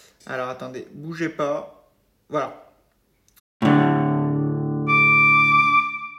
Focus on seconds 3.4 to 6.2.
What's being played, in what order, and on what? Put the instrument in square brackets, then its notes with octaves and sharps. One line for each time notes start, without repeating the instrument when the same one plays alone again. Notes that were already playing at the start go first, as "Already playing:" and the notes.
[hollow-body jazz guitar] A2 D3
[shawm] D6